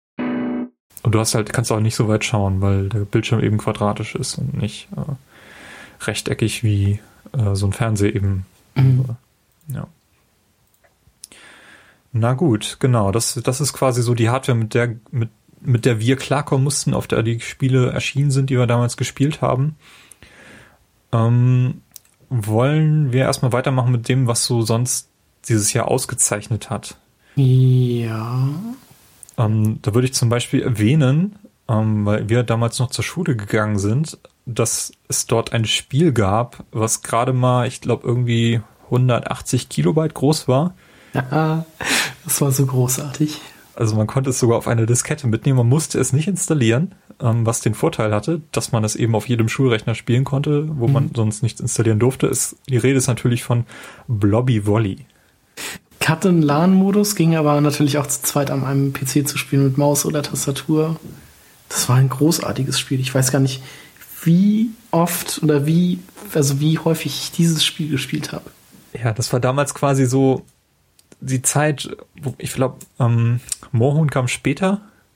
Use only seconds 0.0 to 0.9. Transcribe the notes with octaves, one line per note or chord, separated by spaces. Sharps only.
A3 B3 D#4 F#4 G#4 D5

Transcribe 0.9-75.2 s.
Und du hast halt, kannst auch nicht so weit schauen, weil der Bildschirm eben quadratisch ist und nicht äh, rechteckig wie äh, so ein Fernseher eben. Mhm. Ja. Na gut, genau. Das, das ist quasi so die Hardware, mit der, mit, mit der wir klarkommen mussten, auf der die Spiele erschienen sind, die wir damals gespielt haben. Ähm, wollen wir erstmal weitermachen mit dem, was so sonst dieses Jahr ausgezeichnet hat. Ja. Ähm, da würde ich zum Beispiel erwähnen, ähm, weil wir damals noch zur Schule gegangen sind, dass es dort ein Spiel gab, was gerade mal, ich glaube, irgendwie 180 Kilobyte groß war. Ja, das war so großartig. Also man konnte es sogar auf eine Diskette mitnehmen, man musste es nicht installieren, ähm, was den Vorteil hatte, dass man es eben auf jedem Schulrechner spielen konnte, wo mhm. man sonst nichts installieren durfte. Ist, die Rede ist natürlich von Blobby Volley. Hatte einen LAN-Modus, ging aber natürlich auch zu zweit an einem PC zu spielen mit Maus oder Tastatur. Das war ein großartiges Spiel. Ich weiß gar nicht, wie oft oder wie, also wie häufig ich dieses Spiel gespielt habe. Ja, das war damals quasi so die Zeit, wo ich glaube, ähm, Moorhuhn kam später.